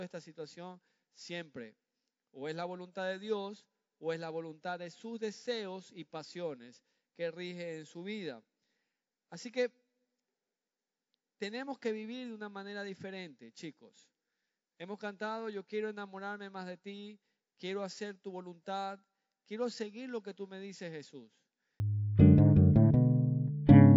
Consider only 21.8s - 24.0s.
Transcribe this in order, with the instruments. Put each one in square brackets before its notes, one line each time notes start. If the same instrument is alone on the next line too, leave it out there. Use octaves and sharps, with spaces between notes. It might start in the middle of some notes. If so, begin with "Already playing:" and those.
Already playing: [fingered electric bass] G#2
[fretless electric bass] F#2 [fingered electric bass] D3 G#3 D4
[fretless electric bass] G#2
F#2
A2
B2
[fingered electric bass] G#2 G#3 B3 D4 [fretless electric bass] C#3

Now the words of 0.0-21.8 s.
esta situación siempre. O es la voluntad de Dios o es la voluntad de sus deseos y pasiones que rigen en su vida. Así que tenemos que vivir de una manera diferente, chicos. Hemos cantado, yo quiero enamorarme más de ti, quiero hacer tu voluntad, quiero seguir lo que tú me dices, Jesús.